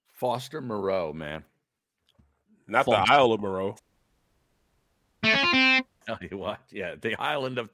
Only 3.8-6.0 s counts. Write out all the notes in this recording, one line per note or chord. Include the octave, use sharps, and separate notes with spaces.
A3
C#4
F4
C4